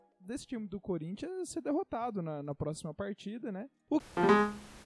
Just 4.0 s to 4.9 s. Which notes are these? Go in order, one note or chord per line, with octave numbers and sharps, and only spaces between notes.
F3
G3
G#3